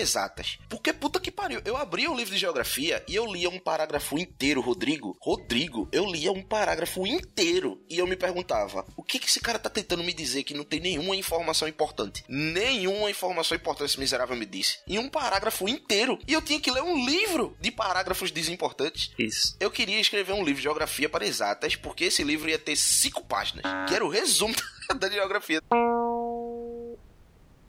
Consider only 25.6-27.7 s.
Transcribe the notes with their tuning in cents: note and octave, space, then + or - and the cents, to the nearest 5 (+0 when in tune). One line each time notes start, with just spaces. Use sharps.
A#3 +20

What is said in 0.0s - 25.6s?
Exatas. Porque puta que pariu, eu abria o livro de geografia e eu lia um parágrafo inteiro, Rodrigo. Rodrigo, eu lia um parágrafo inteiro e eu me perguntava: o que que esse cara tá tentando me dizer que não tem nenhuma informação importante? Nenhuma informação importante esse miserável me disse. Em um parágrafo inteiro. E eu tinha que ler um livro de parágrafos desimportantes. Isso. Eu queria escrever um livro de geografia para exatas, porque esse livro ia ter cinco páginas, que era o resumo da geografia